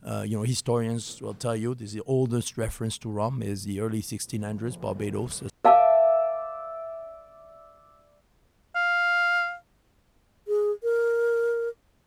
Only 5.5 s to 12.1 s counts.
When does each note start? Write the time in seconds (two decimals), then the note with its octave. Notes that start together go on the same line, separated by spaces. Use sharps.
5.65 A#4 D5 E5 F5 A5
8.75 F5
10.48 G#4
10.83 A#4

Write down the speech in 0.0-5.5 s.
uh, you know, historians will tell you this is the oldest reference to rum is the early 1600s Barbados.